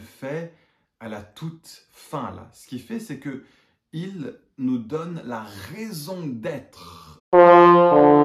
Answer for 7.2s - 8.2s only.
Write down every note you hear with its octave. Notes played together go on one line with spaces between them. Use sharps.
F3
D3